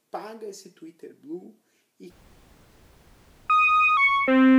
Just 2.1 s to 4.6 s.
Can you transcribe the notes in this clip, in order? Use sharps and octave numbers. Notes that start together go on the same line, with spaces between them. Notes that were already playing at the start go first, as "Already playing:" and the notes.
D#6
C#6
C4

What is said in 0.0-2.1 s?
paga esse Twitter Blue e